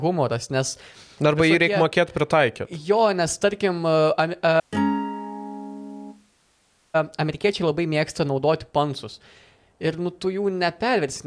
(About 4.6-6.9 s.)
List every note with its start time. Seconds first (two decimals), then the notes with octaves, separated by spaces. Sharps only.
4.73 G#3 C#4 A#5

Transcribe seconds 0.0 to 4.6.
humoras, nes Arba jį reikia mokėti pritaikyti. jo, nes tarkim, am,